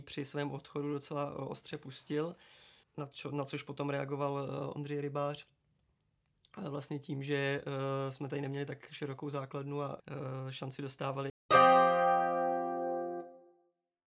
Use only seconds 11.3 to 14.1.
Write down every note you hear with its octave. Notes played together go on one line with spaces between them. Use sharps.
F3 C4 G4 D#5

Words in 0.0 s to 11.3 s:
při svém odchodu docela eh, ostře pustil, na, čo, na což potom reagoval eh, Ondřej Rybář. Ale vlastně tím, že uh, jsme tady neměli tak širokou základnu a šanci dostávali